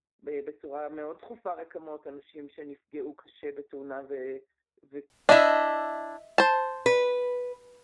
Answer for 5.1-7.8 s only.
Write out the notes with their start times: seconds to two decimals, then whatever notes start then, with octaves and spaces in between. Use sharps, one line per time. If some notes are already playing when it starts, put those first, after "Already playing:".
5.29 D4 E4 D#5 E5
6.38 C5 A5
6.86 B4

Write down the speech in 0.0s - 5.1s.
בצורה מאוד דחופה רקמות, אנשים שנפגעו קשה בתאונה ו, ו,